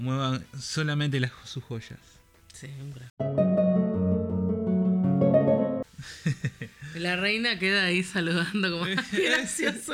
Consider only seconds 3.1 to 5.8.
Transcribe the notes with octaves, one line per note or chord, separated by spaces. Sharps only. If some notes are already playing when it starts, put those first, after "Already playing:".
C#3 E5
F#3 D#5
F#3 D#5
A3
F#2
A3
F#2
A3
F#3
F#3
C#3
A3 C#5
D#5
A3
C#5
C4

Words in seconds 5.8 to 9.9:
La reina queda ahí saludando como "Ay, qué gracioso